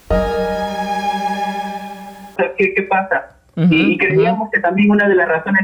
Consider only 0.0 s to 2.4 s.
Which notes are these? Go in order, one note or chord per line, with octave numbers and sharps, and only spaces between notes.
F#3 G3 A#4 D#5 G#5